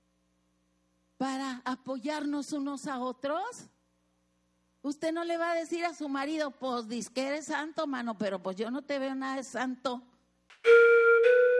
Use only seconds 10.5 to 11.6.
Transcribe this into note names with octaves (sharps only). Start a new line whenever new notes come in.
A#4
B4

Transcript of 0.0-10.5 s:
Para apoyarnos unos a otros. Usted no le va a decir a su marido, pues dice que eres santo, mano, pero pues yo no te veo nada de santo.